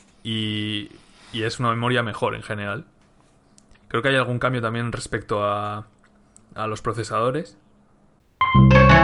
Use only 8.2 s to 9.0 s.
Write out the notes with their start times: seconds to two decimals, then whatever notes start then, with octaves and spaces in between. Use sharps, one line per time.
8.41 C6
8.55 C2
8.71 C5 C#5
8.89 E3 C#5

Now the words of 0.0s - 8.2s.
y, y es una memoria mejor en general. Creo que hay algún cambio también respecto a, a los procesadores.